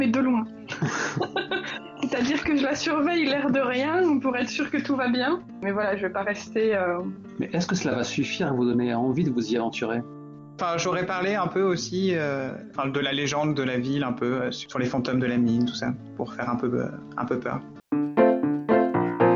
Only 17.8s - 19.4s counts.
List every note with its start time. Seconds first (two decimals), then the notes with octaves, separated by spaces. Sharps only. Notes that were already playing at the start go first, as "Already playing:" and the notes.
17.92 D3
18.17 A3 C4 F4 C5
18.43 D3
18.69 A3 C4 F4 C5
18.94 A#1
19.20 A#2 F3 C4 F4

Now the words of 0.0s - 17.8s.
et de loin. C'est-à-dire que je la surveille l'air de rien pour être sûr que tout va bien. Mais voilà, je vais pas rester. euh, Mais est-ce que cela va suffire à vous donner envie de vous y aventurer? Enfin, j'aurais parlé un peu aussi euh, de la légende de la ville, un peu euh, sur les fantômes de la mine, tout ça, pour faire un peu, euh, un peu peur.